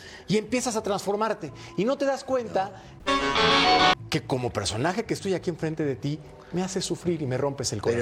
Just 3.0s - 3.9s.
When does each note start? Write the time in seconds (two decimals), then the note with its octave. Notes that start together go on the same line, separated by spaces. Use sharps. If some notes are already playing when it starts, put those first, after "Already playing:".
3.06 G3 C#4
3.19 E2 C#3
3.35 E2 A3
3.50 C#3 A3 C#4 F#4 A#4
3.64 D#2 F#5
3.79 F2 G#2 E3 D4 F#4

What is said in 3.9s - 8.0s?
que como personaje que estoy aquí enfrente de ti, me haces sufrir y me rompes el corazón.